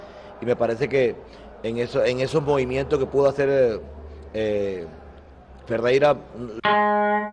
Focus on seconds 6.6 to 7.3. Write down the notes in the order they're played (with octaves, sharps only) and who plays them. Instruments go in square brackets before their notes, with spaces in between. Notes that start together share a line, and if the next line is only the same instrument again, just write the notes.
[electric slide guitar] G#3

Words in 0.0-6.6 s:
Y me parece que en, eso, en esos movimientos que pudo hacer eh, Ferreira,